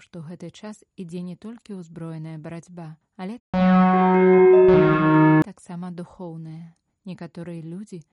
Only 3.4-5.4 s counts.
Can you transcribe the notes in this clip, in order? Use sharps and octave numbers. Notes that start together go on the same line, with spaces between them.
F#3 F#5
F#5
F#4
F#4
F#4
D#5
F#3
D#3 D#4
D#4
D#4